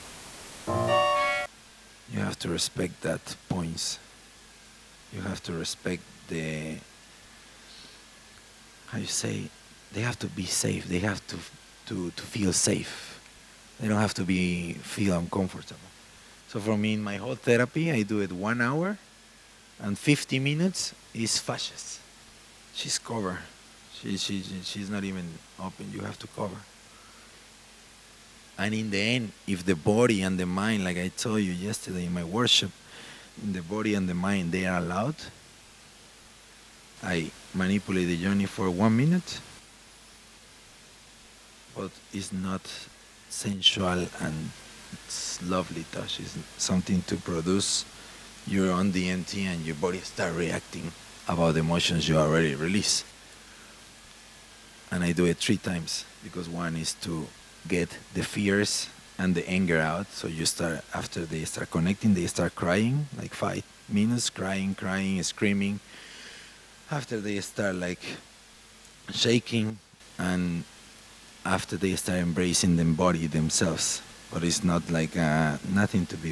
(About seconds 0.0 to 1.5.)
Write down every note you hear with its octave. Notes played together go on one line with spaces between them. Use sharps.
A#1 C6
D5 F#5 A#5 C#6
C#4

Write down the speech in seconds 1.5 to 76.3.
You have to respect that points you have to respect the how you say they have to be safe. They have to to to feel safe. They don't have to be feel uncomfortable. So for me in my whole therapy i do it one hour and 50 minutes is fascias she's covered. She, she she's not even open. You have to cover. And in the end if the body and the mind like i told you yesterday in my worship in the body and the mind they are allowed. I manipulate the journey for one minute, but it's not sensual and it's lovely touch. It's something to produce your own DMT and your body start reacting about the emotions you already release. And I do it three times because one is to get the fears and the anger out. So you start after they start connecting, they start crying like five minutes, crying, crying, screaming. After they start like shaking, and after they start embracing the body themselves, but it's not like uh, nothing to be